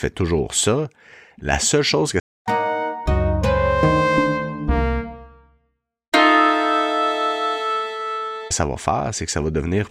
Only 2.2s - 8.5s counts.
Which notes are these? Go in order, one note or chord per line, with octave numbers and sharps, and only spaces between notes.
A#3 D#4 F#5 A#5
C#2 F#2 D#4 F#4
C#3 C4 B4 C5
D2 D#3 B3
D4
C2 A#3
D#4 F4 A4 E5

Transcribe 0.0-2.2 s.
fais toujours ça, la seule chose que